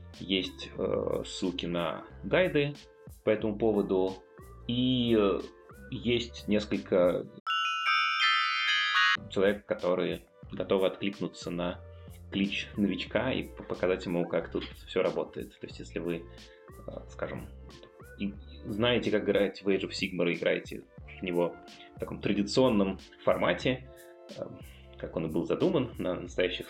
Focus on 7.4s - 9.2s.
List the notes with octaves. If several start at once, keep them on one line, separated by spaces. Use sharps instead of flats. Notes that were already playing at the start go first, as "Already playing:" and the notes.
E6 F#6 F7
D#7
D#6 E6 G6 C#7 D7
E6 A6 B6 C7 D#7 G7
G#6 A6 C7 D#7 F#7
C#6 D#6 F#6 G#6 A#6 F7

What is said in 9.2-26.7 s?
человек, которые готовы откликнуться на клич новичка и показать ему, как тут все работает. То есть, если вы, э, скажем, знаете, как играть в Age of Sigmar и играете в него в таком традиционном формате, э, как он и был задуман, на настоящих